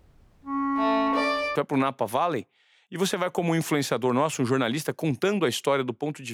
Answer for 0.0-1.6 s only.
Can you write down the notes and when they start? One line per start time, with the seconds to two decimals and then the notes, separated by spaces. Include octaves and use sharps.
0.44 C#4
0.78 A3
1.15 D5